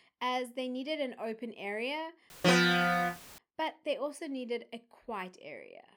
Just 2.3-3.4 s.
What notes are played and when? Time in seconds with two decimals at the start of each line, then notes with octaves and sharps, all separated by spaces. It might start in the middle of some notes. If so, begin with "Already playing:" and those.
2.44 F3 B3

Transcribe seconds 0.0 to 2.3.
as they needed an open area,